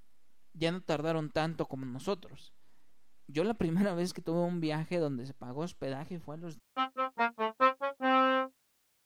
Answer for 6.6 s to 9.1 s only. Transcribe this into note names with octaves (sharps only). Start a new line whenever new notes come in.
C4
C4
A#3
A3
C4
C#4
C4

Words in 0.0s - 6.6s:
ya no tardaron tanto como nosotros. Yo la primera vez que tuve un viaje donde se pagó hospedaje fue a los